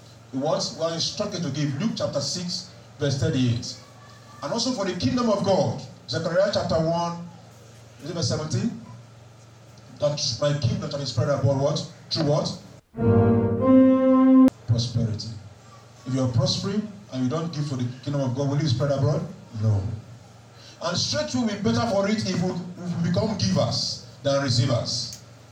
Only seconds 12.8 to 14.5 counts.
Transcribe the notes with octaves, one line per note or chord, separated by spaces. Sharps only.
A1 G2 A#3
C4